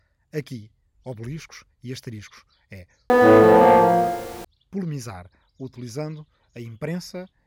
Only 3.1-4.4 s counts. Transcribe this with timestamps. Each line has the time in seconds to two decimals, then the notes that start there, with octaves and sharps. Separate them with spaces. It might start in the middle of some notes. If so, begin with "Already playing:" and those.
Already playing: B3
3.21 A2
3.41 F3
3.59 A#3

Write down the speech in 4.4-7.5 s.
polemizar utilizando a imprensa